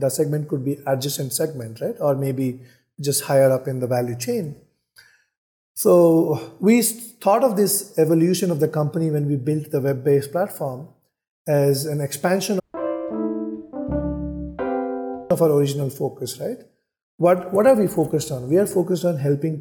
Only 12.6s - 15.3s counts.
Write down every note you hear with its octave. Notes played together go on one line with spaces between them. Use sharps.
E4 F4 C5 D5
A3 D#4 E4
C4 D4
C#2 F3 D4
C4 G4 B4 F5 G5